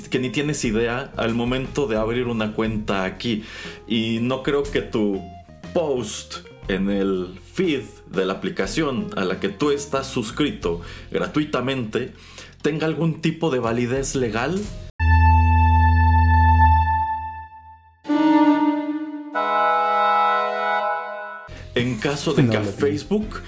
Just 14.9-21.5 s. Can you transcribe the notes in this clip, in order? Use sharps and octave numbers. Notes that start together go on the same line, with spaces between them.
E2 A5
D4 D#4
G#3 B4 E5 F#5